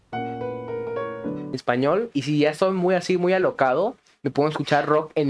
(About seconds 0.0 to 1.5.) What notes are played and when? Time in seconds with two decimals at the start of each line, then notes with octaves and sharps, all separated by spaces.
0.12 A#2 A#3 C#4 F#5
0.41 B4
0.68 A#4
0.87 A#4
0.96 C#5
1.24 D3 F#3 B3 D4 B4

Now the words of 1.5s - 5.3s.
español y si ya estoy muy así, muy alocado, me pongo a escuchar rock en